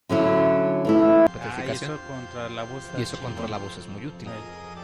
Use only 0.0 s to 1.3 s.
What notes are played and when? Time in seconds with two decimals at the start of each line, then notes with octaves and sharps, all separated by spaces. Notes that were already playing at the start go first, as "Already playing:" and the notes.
0.09 D3 F#3 C#4 E4
0.85 E3 A3 E4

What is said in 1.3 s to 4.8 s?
Ah, y petrificación. eso contra la voz. y eso contra la voz es muy útil.